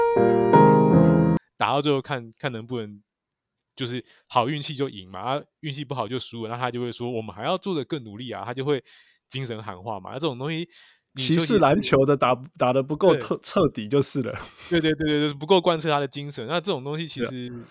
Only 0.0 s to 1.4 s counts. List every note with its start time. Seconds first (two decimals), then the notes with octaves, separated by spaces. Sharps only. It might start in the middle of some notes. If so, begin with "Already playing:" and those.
Already playing: A#4
0.16 A#2 G3 A#3
0.53 C3 D#3 G#3 A#4
0.91 E2 C#3 E3 G#3 C4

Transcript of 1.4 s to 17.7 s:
打到最后看看能不能就是好运气就赢嘛，啊，运气不好就输了，那他就会说我们还要做的更努力啊，他就会精神喊话嘛，那这种东西，骑士篮球的打打的不够彻彻底就是了，对对对对，就是不够贯彻他的精神，那这种东西其实